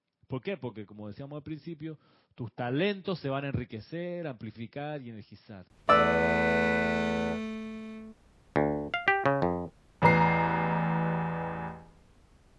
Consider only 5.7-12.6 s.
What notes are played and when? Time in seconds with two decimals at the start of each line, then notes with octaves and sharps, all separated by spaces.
5.89 E2 A3 B4 D5 E6
8.56 D2
8.94 F5
9.08 G4
9.26 C#3
9.42 F2
10.02 A1 E2 B4 A#5 C7